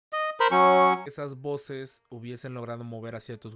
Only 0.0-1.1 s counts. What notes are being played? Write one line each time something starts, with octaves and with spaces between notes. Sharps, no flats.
D#5
A#4 C5 B5
F#3 C#4 C#6